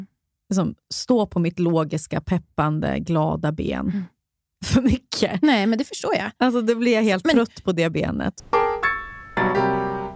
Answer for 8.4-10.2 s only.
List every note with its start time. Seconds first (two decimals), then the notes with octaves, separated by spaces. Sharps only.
8.53 G#4 A#4 G5 A5 A#5 D6
8.83 C#6 E6 G#6 A6 C#7
9.37 B1 B2 F#3 G3 A6
9.55 C3 F#3 G3 A#3 G4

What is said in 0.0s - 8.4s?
liksom, stå på mitt logiska, peppande, glada ben Mm. för mycket. Nej, men det förstår jag. Alltså då blir jag helt Men- trött på det benet.